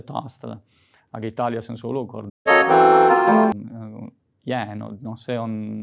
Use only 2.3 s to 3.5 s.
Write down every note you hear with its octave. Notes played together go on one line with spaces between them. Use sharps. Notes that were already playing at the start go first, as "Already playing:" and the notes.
F#3 A#3 C#4 A4 C#5 D#5
E3 A#3 C4 A4
A#3 C4 F4
F3 G3 A3 A4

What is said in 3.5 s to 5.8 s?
nagu jäänud, noh, see on